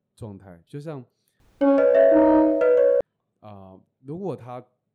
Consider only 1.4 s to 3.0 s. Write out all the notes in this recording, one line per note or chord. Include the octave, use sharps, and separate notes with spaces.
C#4 C#5
B4 D#5
C#5 E5
D#4
B4 D#5
C#5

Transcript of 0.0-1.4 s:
状态，就像